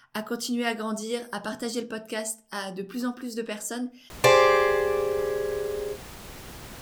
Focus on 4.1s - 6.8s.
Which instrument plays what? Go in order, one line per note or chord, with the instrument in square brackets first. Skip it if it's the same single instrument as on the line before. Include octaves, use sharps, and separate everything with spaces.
[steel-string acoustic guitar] G4 G#4 C5 D5